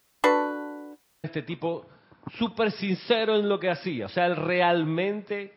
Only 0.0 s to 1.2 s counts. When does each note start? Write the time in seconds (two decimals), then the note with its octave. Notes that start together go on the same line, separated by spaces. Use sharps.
0.24 D4 F#4 A4 B4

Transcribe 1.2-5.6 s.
este tipo súper sincero en lo que hacía. O sea, él realmente